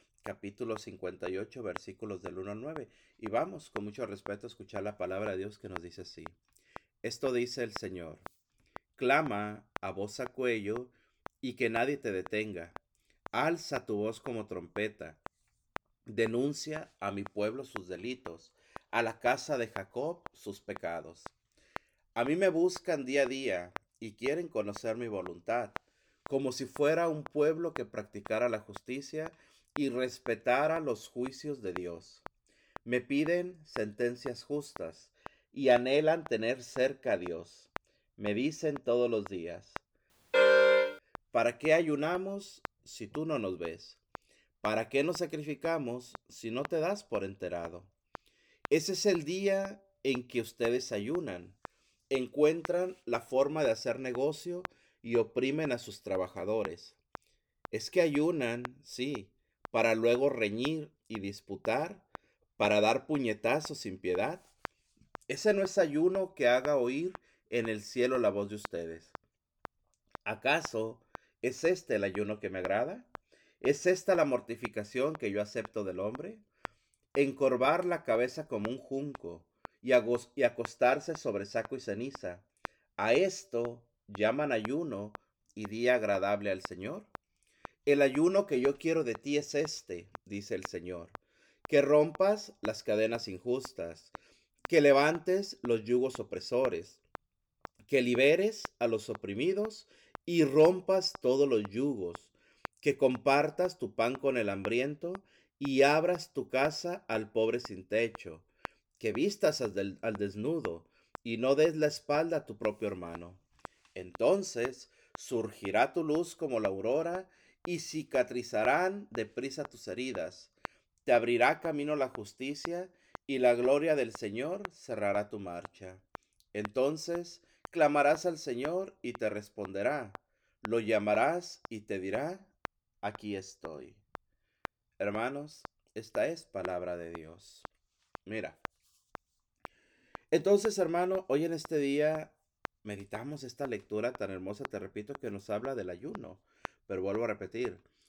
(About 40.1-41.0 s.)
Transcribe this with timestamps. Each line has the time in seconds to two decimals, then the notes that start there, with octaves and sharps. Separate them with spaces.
40.33 G3 D4 A#4 C5